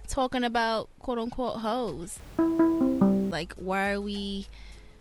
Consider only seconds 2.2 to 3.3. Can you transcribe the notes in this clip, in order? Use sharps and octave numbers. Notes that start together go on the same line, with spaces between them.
E4
E4
C4
G3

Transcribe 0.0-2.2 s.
talking about quote unquote hoes?